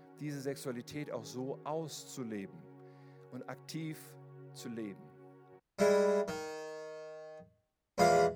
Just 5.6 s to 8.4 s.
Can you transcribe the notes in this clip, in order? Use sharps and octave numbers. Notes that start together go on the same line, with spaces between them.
G3 G#3 E4
D#3
A#1 E2 G#3 F4 F5 B5